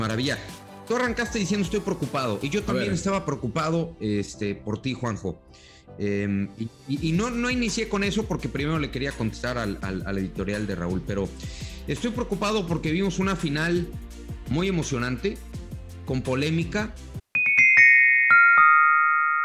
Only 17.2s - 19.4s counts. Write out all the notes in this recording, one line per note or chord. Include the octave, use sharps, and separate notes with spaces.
D#7
C#7
C7 D#7
A#6 C#7
F6
D#6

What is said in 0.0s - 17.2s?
maravilla. Tú arrancaste diciendo estoy preocupado y yo también estaba preocupado este, por ti, Juanjo. Em, y, no, no inicié con eso porque primero le quería contestar al, al, editorial de Raúl, pero estoy preocupado porque vimos una final muy emocionante, con polémica.